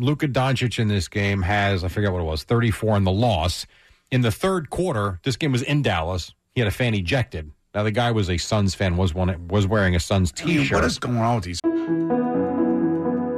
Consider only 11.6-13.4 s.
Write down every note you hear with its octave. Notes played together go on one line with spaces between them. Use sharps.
E4
E3
B3
F#2
E4
E3
B3